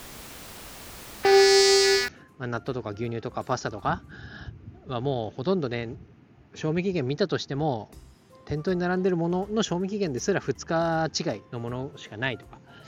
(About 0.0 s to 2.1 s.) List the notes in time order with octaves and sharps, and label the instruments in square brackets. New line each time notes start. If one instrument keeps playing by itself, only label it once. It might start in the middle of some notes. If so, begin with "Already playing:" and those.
[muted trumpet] B3 [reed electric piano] G4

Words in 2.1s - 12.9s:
まあ、納豆とか牛乳とかパスタとかはもうほとんどね、賞味期限見たとしても、店頭に並んでるものの賞味期限ですら2日違いのものしかないとか、